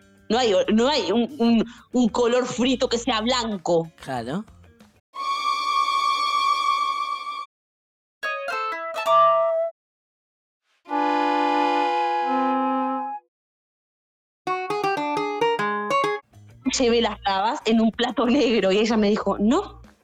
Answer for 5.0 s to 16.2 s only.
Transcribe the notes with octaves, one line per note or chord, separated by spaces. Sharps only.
C#6 D6
C#5 D#5
A4 C5 F5
E4
D#5 E5 A5
E5 A#5 D6
D4 F4 B4 G#5
C4
F#4
G#4
G4
D4
G#4
A#4
G#3
C#5
G#4